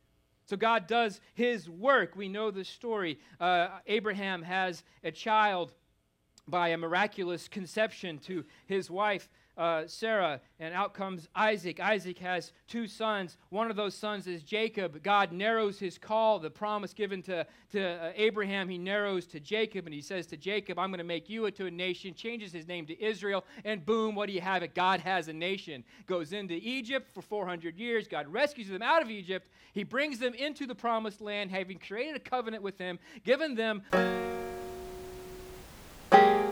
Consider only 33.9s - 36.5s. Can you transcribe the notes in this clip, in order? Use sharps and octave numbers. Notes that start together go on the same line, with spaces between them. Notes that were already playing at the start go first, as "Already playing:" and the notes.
F#3 A3 A#3
F#3 G#3 A#3 G4 G#4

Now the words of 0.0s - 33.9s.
So God does his work. We know the story. Uh, Abraham has a child by a miraculous conception to his wife uh, Sarah, and out comes Isaac. Isaac has two sons. One of those sons is Jacob. God narrows his call, the promise given to, to uh, Abraham, he narrows to Jacob, and he says to Jacob, I'm going to make you into a nation, changes his name to Israel, and boom, what do you have? It God has a nation. Goes into Egypt for 400 years. God rescues them out of Egypt. He brings them into the promised land, having created a covenant with them, given them